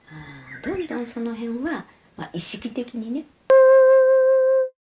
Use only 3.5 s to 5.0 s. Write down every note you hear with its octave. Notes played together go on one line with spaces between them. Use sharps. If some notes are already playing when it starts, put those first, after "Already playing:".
Already playing: C5